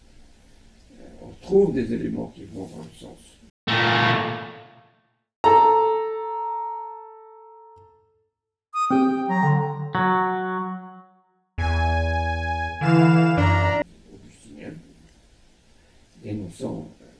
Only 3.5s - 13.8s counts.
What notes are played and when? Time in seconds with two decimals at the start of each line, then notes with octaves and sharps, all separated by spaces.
3.68 A#2 A3
5.44 A4 A#5
8.74 D#6
8.90 C4 G4 G5
9.29 F#3 A#5
9.43 D3 G5 C6
9.95 F#3
11.58 E2 G#5
12.81 D3 E3 F5 E7
13.37 F#2 D4 A#5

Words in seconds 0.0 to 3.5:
Euh, on trouve des éléments qui vont dans le sens